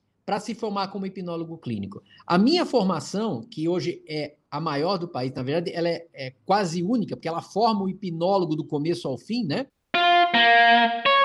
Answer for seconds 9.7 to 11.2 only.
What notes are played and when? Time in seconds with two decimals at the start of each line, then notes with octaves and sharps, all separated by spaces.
9.95 F4
10.34 A#3
11.06 C#5